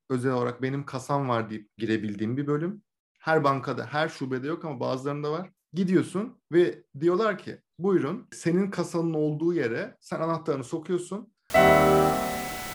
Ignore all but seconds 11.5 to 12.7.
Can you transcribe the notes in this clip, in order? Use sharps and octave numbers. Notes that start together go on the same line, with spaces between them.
D#2 D#3 G3 C4 E5 F#5